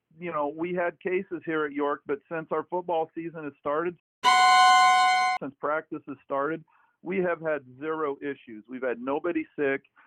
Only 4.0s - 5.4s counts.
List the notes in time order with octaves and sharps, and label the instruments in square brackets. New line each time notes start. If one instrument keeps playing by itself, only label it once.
[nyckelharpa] F#5 C6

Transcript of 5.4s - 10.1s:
since practice has started, we have had zero issues. We've had nobody sick